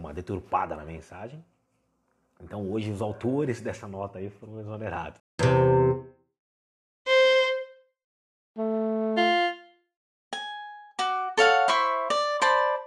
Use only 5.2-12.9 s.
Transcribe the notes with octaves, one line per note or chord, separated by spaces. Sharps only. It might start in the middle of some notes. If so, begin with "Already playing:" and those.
E2 C3
C5
A3
F4
G#5
F#4 D6
A4 C#5 F5 F#5
E4 C5 E5 C#6
D5
C5 D5 A5 B5